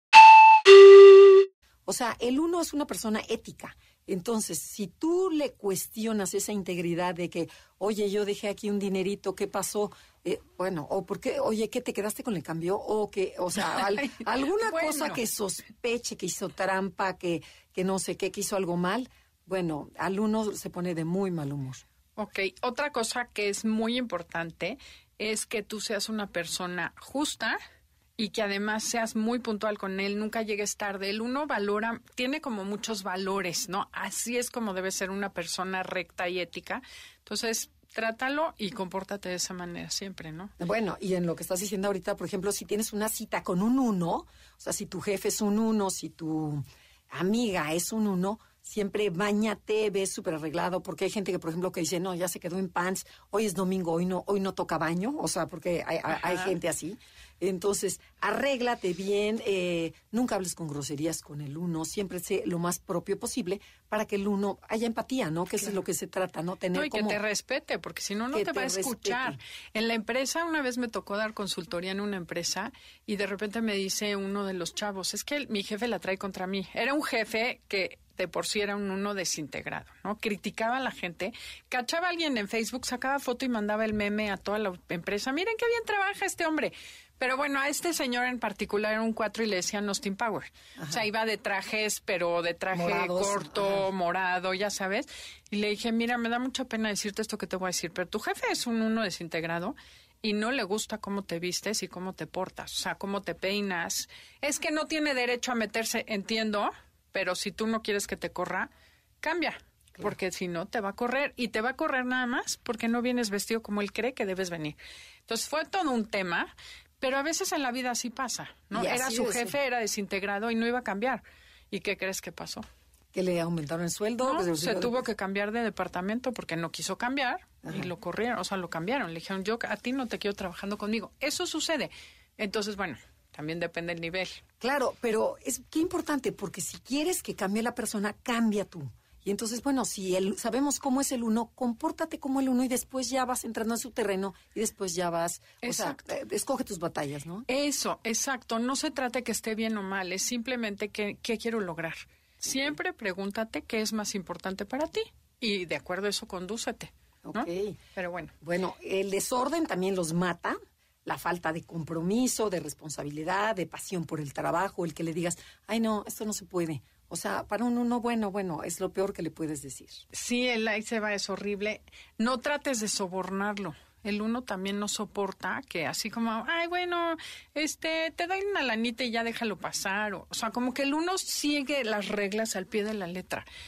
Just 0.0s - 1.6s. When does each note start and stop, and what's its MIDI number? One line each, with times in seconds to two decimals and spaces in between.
0.14 0.55 81
0.66 1.38 67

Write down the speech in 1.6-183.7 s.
O sea, el uno es una persona ética. Entonces, si tú le cuestionas esa integridad de que, oye, yo dejé aquí un dinerito, ¿qué pasó? Eh, bueno, o porque, oye, ¿qué te quedaste con el cambio? O que, o sea, alguna cosa que sospeche que hizo trampa, que, que no sé qué, que hizo algo mal, bueno, al uno se pone de muy mal humor. Ok, otra cosa que es muy importante es que tú seas una persona justa, y que además seas muy puntual con él, nunca llegues tarde. El uno valora, tiene como muchos valores, ¿no? Así es como debe ser una persona recta y ética. Entonces, trátalo y compórtate de esa manera siempre, ¿no? Bueno, y en lo que estás diciendo ahorita, por ejemplo, si tienes una cita con un uno, o sea, si tu jefe es un uno, si tu amiga es un uno, siempre bañate, ves súper arreglado, porque hay gente que, por ejemplo, que dice, no, ya se quedó en pants, hoy es domingo, hoy no, hoy no toca baño, o sea, porque hay, hay gente así. Entonces, arréglate bien, eh, nunca hables con groserías con el uno, siempre sé lo más propio posible para que el uno haya empatía, ¿no? Que eso es lo que se trata, ¿no? Tener no, y que te respete, porque si no, no te va a escuchar. En la empresa, una vez me tocó dar consultoría en una empresa y de repente me dice uno de los chavos, es que mi jefe la trae contra mí. Era un jefe que de por sí era un uno desintegrado, ¿no? Criticaba a la gente, cachaba a alguien en Facebook, sacaba foto y mandaba el meme a toda la empresa, miren qué bien trabaja este hombre. Pero bueno, a este señor en particular era un cuatro y le decían Austin Power. O sea, iba de trajes, pero de traje corto, morado, ya sabes. Y le dije, mira, me da mucha pena decirte esto que te voy a decir, pero tu jefe es un uno desintegrado y no le gusta cómo te vistes y cómo te portas, o sea, cómo te peinas. Es que no tiene derecho a meterse, entiendo, pero si tú no quieres que te corra, cambia. Porque si no, te va a correr. Y te va a correr nada más porque no vienes vestido como él cree que debes venir. Entonces fue todo un tema. Pero a veces en la vida así pasa, ¿no? Era su jefe, era desintegrado y no iba a cambiar. ¿Y qué crees que pasó? Que le aumentaron el sueldo. se tuvo que cambiar de departamento porque no quiso cambiar y lo corrieron, o sea, lo cambiaron. Le dijeron, yo a ti no te quiero trabajando conmigo. Eso sucede. Entonces, bueno, también depende del nivel. Claro, pero es qué importante, porque si quieres que cambie la persona, cambia tú. Y entonces, bueno, si el, sabemos cómo es el uno, compórtate como el uno y después ya vas entrando en su terreno y después ya vas, o sea, eh, escoge tus batallas, ¿no? Eso, exacto. No se trata de que esté bien o mal, es simplemente que, qué quiero lograr. Siempre pregúntate qué es más importante para ti y de acuerdo a eso condúcete. ¿no? Ok. Pero bueno. Bueno, el desorden también los mata la falta de compromiso, de responsabilidad, de pasión por el trabajo, el que le digas, ay no, esto no se puede. O sea, para un uno bueno, bueno, es lo peor que le puedes decir. Sí, el ahí es horrible. No trates de sobornarlo. El uno también no soporta que así como, ay, bueno, este, te doy una lanita y ya déjalo pasar. O, o sea, como que el uno sigue las reglas al pie de la letra